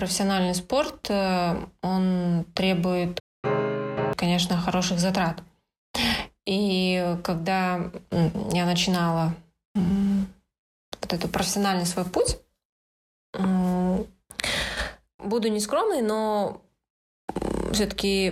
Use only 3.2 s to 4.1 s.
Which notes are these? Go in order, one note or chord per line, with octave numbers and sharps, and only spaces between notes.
C3 D#3 G#3 C#4
C3 D#3 G#3 C#4